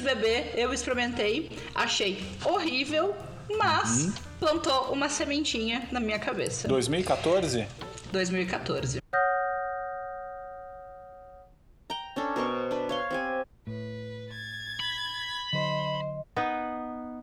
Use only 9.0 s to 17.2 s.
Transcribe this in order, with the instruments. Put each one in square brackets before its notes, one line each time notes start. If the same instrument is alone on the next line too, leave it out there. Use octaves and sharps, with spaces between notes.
[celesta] C#5 F#5 D#6 F6 G6 A#6
[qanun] G5 A#5
C#4 D4 A4
B2 A#4 C5 C#6
D4 B4
C#5 F5 C6
C4 G4 G#5
[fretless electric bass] A2 [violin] B4
[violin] G#6 A6
[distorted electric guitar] B5
[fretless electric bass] D3 F#3 [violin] C5 [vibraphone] D#5
[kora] B3 D#4 B4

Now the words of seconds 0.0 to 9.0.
beber, eu experimentei, achei horrível, mas uhum. plantou uma sementinha na minha cabeça. 2014? 2014.